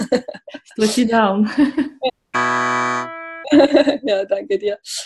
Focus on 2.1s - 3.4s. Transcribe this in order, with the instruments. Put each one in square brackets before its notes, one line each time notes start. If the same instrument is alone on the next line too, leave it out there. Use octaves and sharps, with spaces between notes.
[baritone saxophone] B2 [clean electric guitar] E4